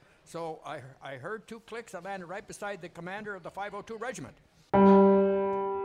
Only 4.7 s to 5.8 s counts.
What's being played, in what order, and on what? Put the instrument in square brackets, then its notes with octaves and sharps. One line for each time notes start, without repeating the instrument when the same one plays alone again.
[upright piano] G3